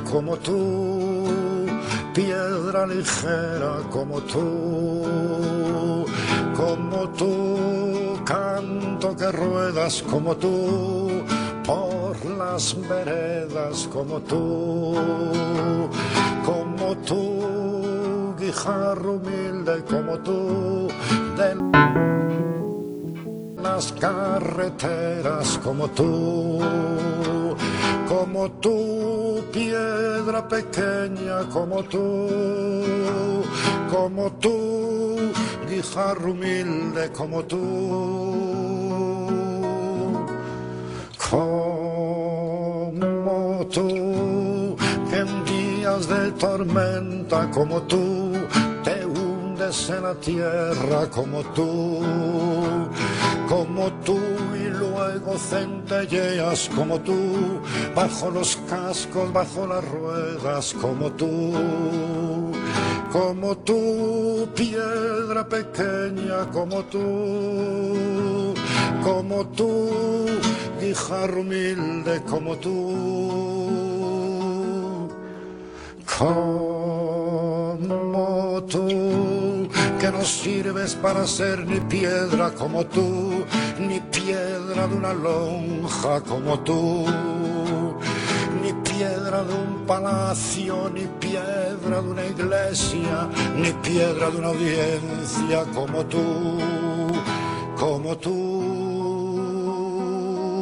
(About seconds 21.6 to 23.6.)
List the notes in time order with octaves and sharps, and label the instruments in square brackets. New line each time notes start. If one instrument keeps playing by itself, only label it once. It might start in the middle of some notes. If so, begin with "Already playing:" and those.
Already playing: [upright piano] F#3 C#4
[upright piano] B2 [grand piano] D3
[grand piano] E3 [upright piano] C#4
[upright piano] D3
F3
G#3
G#3
E3
A3